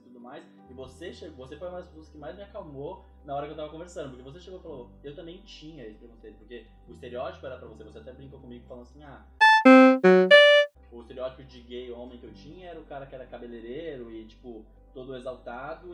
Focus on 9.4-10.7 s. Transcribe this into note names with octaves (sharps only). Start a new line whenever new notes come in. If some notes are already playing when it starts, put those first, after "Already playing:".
A5
C4
F#3
D5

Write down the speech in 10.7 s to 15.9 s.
o estereótipo de gay homem que eu tinha era o cara que era cabeleireiro e, tipo, todo exaltado.